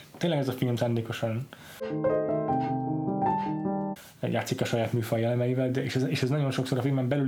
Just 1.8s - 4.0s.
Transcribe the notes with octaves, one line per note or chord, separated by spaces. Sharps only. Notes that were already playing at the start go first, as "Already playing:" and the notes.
Already playing: A3 C5
D#3
C5
A3 D#5
D#3 E5
C3 G5
C3
D#3
G3
G5
G3 A5
D#3
G3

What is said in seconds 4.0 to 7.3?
játszik a saját műfaj elemeivel, de, és, ez, és ez nagyon sokszor a filmen belül